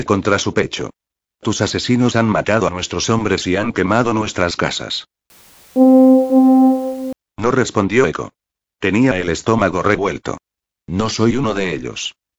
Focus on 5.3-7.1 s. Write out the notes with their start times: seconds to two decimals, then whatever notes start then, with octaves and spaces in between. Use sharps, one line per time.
5.77 C4
6.32 C4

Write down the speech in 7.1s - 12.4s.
No respondió Eco. Tenía el estómago revuelto. No soy uno de ellos.